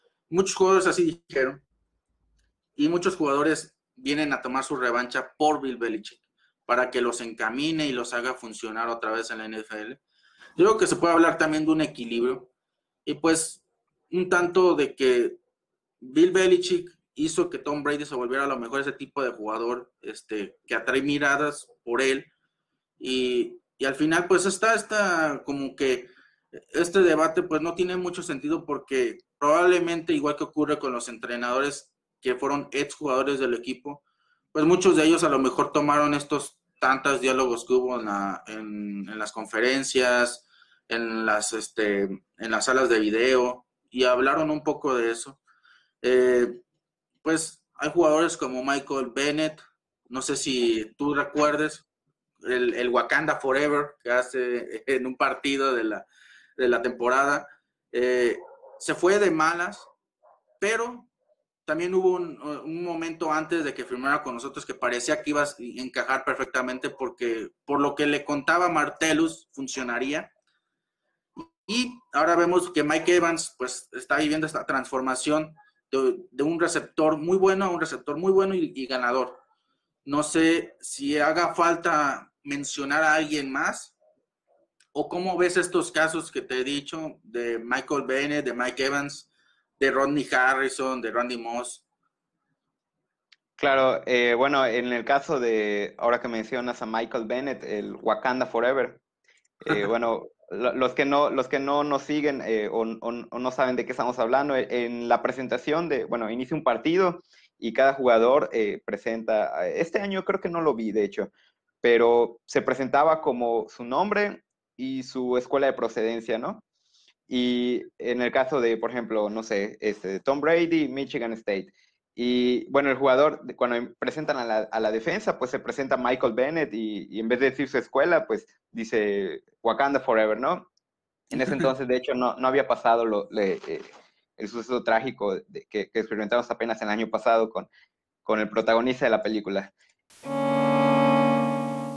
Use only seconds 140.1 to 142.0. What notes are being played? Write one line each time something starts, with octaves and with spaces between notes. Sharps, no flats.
D3 A#3 C#4